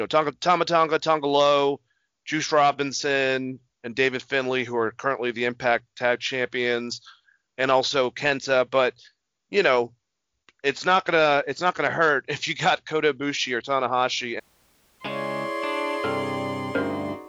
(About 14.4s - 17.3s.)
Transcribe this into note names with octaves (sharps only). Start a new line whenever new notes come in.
C#3 G#3 E4 G#4 C#5 D5 C6
D4
G2 C3 A4 F6
D2 G2 C#4 D#4 F#4 A#4 C5